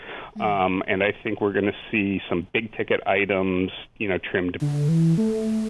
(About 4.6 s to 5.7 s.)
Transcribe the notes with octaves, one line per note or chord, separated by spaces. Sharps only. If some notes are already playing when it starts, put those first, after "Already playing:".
D3
E3
A3